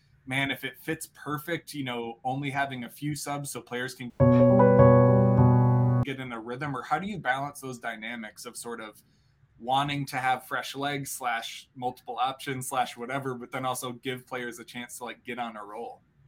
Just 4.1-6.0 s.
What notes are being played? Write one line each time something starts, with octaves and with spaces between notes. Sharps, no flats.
B2 C#5
C#5
G3
B4
B2 C#5
G3
B2